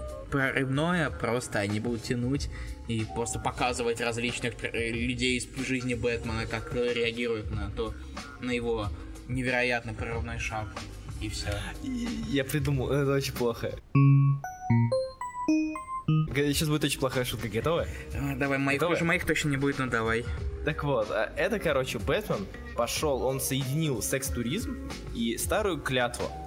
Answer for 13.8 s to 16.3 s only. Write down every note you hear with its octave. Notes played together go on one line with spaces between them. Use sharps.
C#3
F#5
A#2
C5
B5
D#4
C6
D#3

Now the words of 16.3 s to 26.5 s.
Сейчас будет очень плохая шутка, готовы? Давай, моих уже моих точно не будет, но давай. Так вот, а это, короче, Бэтмен пошел, он соединил секс-туризм и старую клятву.